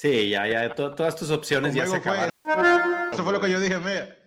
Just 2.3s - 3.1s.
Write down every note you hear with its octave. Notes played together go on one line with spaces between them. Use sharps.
D#4
F#3
F4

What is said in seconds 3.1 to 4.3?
eso fue lo que yo dije, mira.